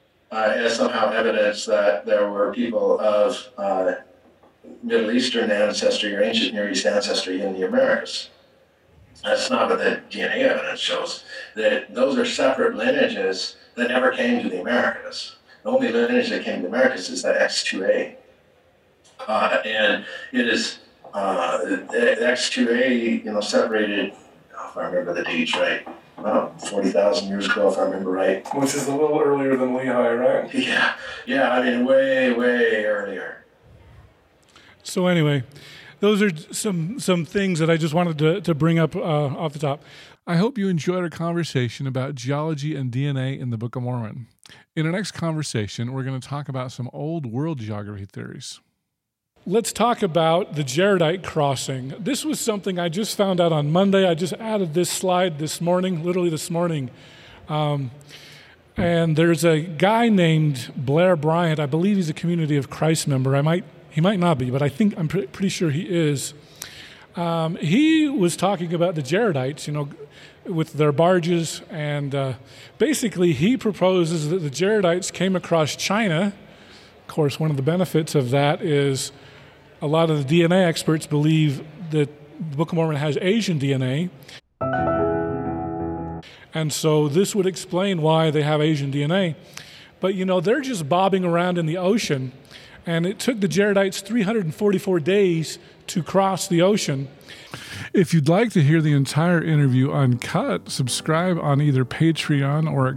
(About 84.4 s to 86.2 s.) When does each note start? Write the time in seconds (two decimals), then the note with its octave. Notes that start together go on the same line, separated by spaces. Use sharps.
84.61 C3 E5 E6
84.73 F#5 F#6
84.78 E2
84.87 E5 E6
84.95 E2 G#4 G#5
85.12 E2
85.29 C3
85.45 E2
85.63 E2
85.80 E2
85.97 E3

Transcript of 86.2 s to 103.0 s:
and so this would explain why they have Asian DNA. But you know, they're just bobbing around in the ocean, and it took the Jaredites 344 days to cross the ocean. If you'd like to hear the entire interview uncut, subscribe on either Patreon or at